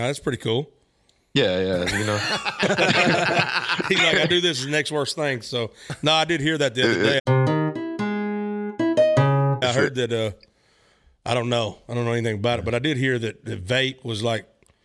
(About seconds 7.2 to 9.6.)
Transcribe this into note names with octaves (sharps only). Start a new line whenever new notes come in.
C3
D#3
E4
G#3
E4
D#5
C#3